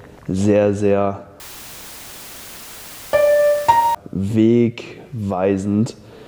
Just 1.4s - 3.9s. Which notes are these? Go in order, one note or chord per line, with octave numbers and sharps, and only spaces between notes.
D5
A#5